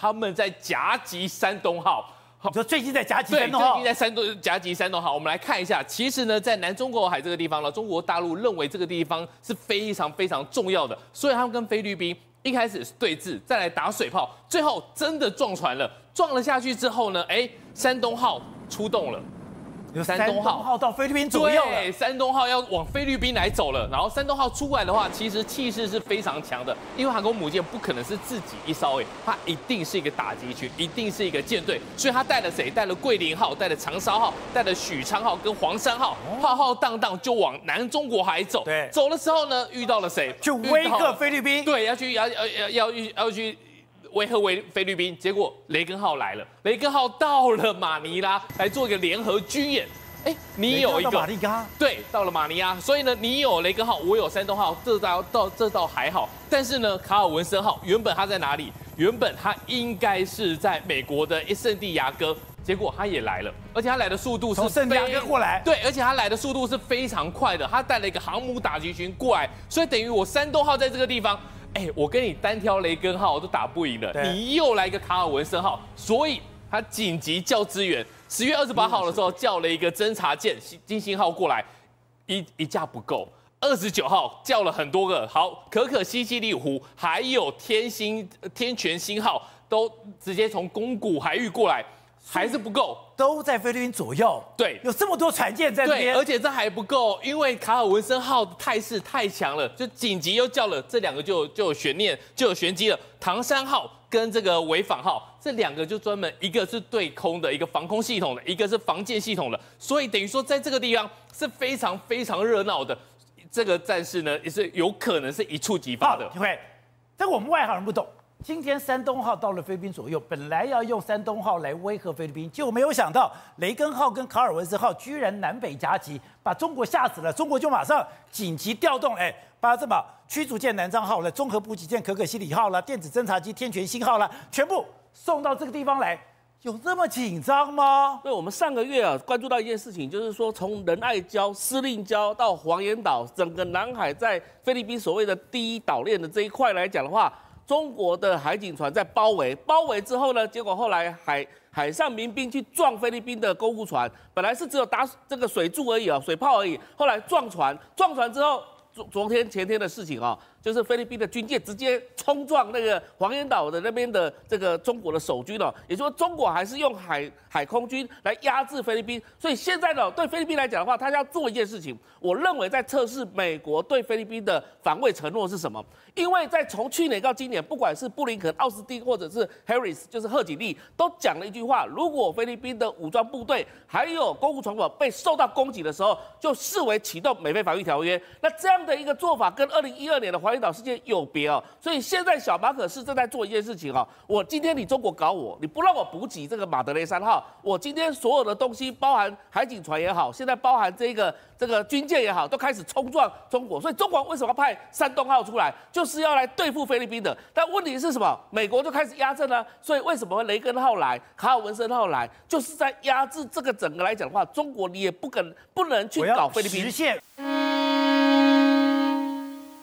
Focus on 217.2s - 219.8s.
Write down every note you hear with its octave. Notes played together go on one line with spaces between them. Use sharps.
C#4 D#4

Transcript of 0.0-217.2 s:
他们在夹击山东号。好，说最近在夹击山东号，最近在山东夹击山东号。我们来看一下，其实呢，在南中国海这个地方呢，中国大陆认为这个地方是非常非常重要的，所以他们跟菲律宾一开始是对峙，再来打水炮，最后真的撞船了，撞了下去之后呢，哎，山东号出动了。有山东号到菲律宾左右，对，山东号要往菲律宾来走了。然后山东号出来的话，其实气势是非常强的，因为航空母舰不可能是自己一艘，哎，它一定是一个打击群，一定是一个舰队。所以它带了谁？带了桂林号，带了长沙号，带了许昌号跟黄山号，浩浩荡荡就往南中国海走。对，走的时候呢，遇到了谁？就威吓菲律宾。对，要去要要要要去。威吓威菲律宾，结果雷根号来了，雷根号到了马尼拉来做一个联合军演。哎，你有一个马尼拉，对，到了马尼拉，所以呢，你有雷根号，我有山东号，这倒到这倒还好。但是呢，卡尔文森号原本它在哪里？原本它应该是在美国的圣地亚哥，结果它也来了，而且它来的速度是从圣地亚哥过来，对，而且它来的速度是非常快的，它带了一个航母打击群过来，所以等于我山东号在这个地方。哎，我跟你单挑雷根号我都打不赢了，你又来一个卡尔文森号，所以他紧急叫支援。十月二十八号的时候叫了一个侦察舰金星号过来，一一架不够。二十九号叫了很多个，好，可可西西里湖还有天星天泉星号都直接从宫古海域过来。还是不够，都在菲律宾左右。对，有这么多船舰在那边，而且这还不够，因为卡尔文森号的态势太强了，就紧急又叫了这两个就就有悬念，就有玄机了。唐山号跟这个潍坊号这两个就专门一个是对空的一个防空系统的，一个是防舰系统的，所以等于说在这个地方是非常非常热闹的。这个战事呢也是有可能是一触即发的。因为这个我们外行人不懂。今天山东号到了菲律宾左右，本来要用山东号来威吓菲律宾，结果没有想到雷根号跟卡尔文斯号居然南北夹击，把中国吓死了。中国就马上紧急调动，哎，把这把驱逐舰南昌号了、综合补给舰可可西里号了、电子侦察机天泉星号了，全部送到这个地方来。有这么紧张吗？对，我们上个月啊关注到一件事情，就是说从仁爱礁、司令礁到黄岩岛，整个南海在菲律宾所谓的第一岛链的这一块来讲的话。中国的海警船在包围，包围之后呢，结果后来海海上民兵去撞菲律宾的公务船，本来是只有打这个水柱而已啊，水炮而已，后来撞船，撞船之后，昨昨天前天的事情啊。就是菲律宾的军舰直接冲撞那个黄岩岛的那边的这个中国的守军了，也就是说中国还是用海海空军来压制菲律宾，所以现在呢，对菲律宾来讲的话，他要做一件事情，我认为在测试美国对菲律宾的防卫承诺是什么？因为在从去年到今年，不管是布林肯、奥斯汀或者是 Harris，就是贺锦丽，都讲了一句话：如果菲律宾的武装部队还有公务船舶被受到攻击的时候，就视为启动美菲防御条约。那这样的一个做法跟二零一二年的黄岛世界有别哦，所以现在小马可是正在做一件事情哈。我今天你中国搞我，你不让我补给这个马德雷三号，我今天所有的东西，包含海警船也好，现在包含这个这个军舰也好，都开始冲撞中国。所以中国为什么派山东号出来，就是要来对付菲律宾的。但问题是什么？美国就开始压阵了。所以为什么雷根号来，卡尔文森号来，就是在压制这个整个来讲的话，中国你也不可能不能去搞菲律宾。